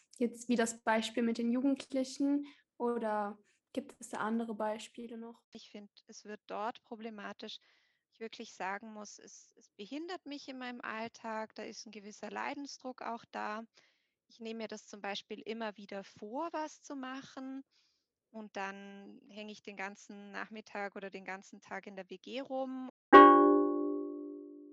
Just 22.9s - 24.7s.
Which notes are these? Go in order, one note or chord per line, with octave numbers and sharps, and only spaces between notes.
D4 F4 G4 C5 D5 C#6